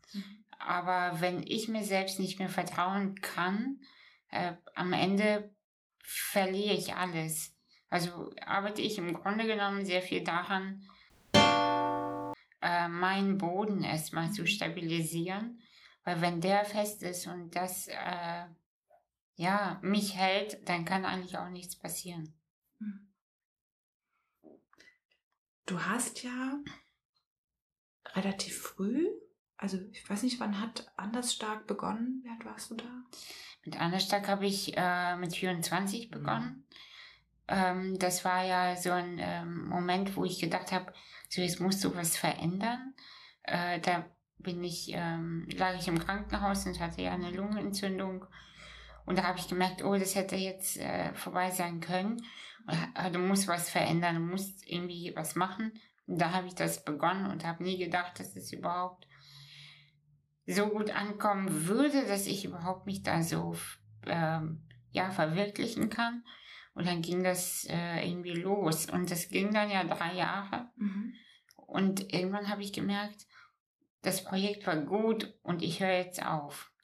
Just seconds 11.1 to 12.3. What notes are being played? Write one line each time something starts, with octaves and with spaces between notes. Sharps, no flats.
B2 D4 F#4 F5 G5 A5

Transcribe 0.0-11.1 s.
Mhm. Aber wenn ich mir selbst nicht mehr vertrauen kann, äh, am Ende verliere ich alles. Also arbeite ich im Grunde genommen sehr viel daran,